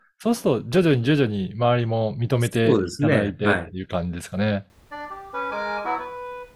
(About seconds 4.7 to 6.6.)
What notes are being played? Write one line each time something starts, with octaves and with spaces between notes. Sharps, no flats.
D4 D5
G4
C#4 B4
G#3 A#4 G#5 D6
F#3 B3 E4 F#4
B4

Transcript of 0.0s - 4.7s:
そうすると、徐々に徐々に周りも認めていそうですねただいてはいっていう感じですかね。